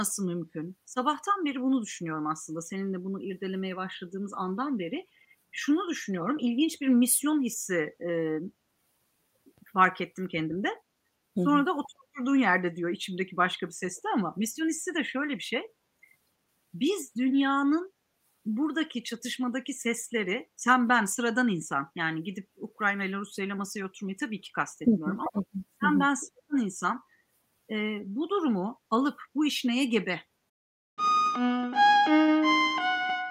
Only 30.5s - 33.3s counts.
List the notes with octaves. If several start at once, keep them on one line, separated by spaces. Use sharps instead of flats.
D#6
B3
G#5
D#4
C6
F#5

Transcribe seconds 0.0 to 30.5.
nasıl mümkün? Sabahtan beri bunu düşünüyorum aslında. Seninle bunu irdelemeye başladığımız andan beri şunu düşünüyorum. İlginç bir misyon hissi e, fark ettim kendimde. Sonra da oturduğun yerde diyor içimdeki başka bir seste ama misyon hissi de şöyle bir şey. Biz dünyanın buradaki çatışmadaki sesleri sen ben sıradan insan yani gidip Ukrayna ile Rusya ile masaya oturmayı tabii ki kastetmiyorum ama sen ben sıradan insan e, bu durumu alıp bu iş neye gebe?